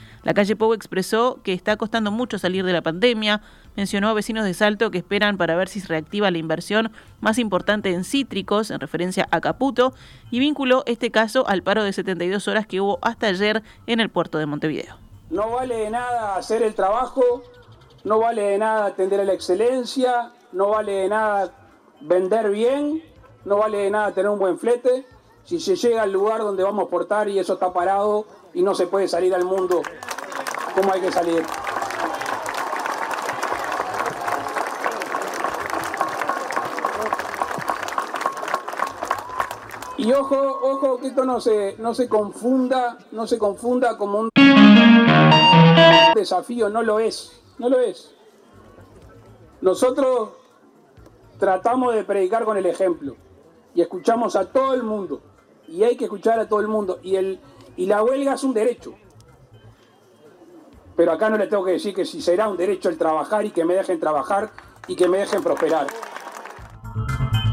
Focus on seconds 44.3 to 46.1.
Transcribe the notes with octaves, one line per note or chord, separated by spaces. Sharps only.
C#4
G#3
A#3
D#2
A#5
E3
E4
A#5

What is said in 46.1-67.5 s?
desafío, no lo es, no lo es. Nosotros tratamos de predicar con el ejemplo y escuchamos a todo el mundo y hay que escuchar a todo el mundo. Y, el, y la huelga es un derecho. Pero acá no le tengo que decir que si será un derecho el trabajar y que me dejen trabajar y que me dejen prosperar.